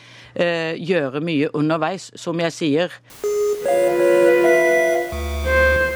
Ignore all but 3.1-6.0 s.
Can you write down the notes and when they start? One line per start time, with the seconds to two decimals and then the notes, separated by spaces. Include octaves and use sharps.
3.24 G#4
3.66 F4 B4 C#5 F5
4.00 C#5
4.44 E5 F5 B6
5.12 D2
5.46 C5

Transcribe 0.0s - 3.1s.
gjøre mye underveis. Som jeg sier,